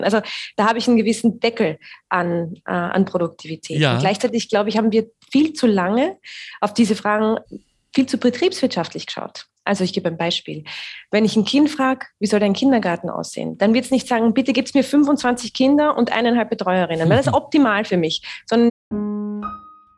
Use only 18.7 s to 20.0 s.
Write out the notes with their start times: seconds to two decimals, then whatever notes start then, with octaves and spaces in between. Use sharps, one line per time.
18.91 G#3
19.43 D#6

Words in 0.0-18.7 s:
Also da habe ich einen gewissen Deckel an, äh, an Produktivität. Ja. Und gleichzeitig, glaube ich, haben wir viel zu lange auf diese Fragen viel zu betriebswirtschaftlich geschaut. Also ich gebe ein Beispiel. Wenn ich ein Kind frage, wie soll dein Kindergarten aussehen, dann wird es nicht sagen, bitte gib's mir 25 Kinder und eineinhalb Betreuerinnen, weil das ist optimal für mich, sondern